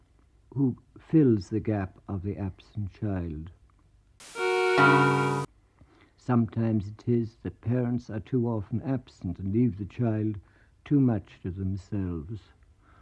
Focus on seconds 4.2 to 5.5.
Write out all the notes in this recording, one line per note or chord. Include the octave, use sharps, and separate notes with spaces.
F#4 A#4
G2 C#3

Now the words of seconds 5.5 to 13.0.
Sometimes it is that parents are too often absent and leave the child too much to themselves.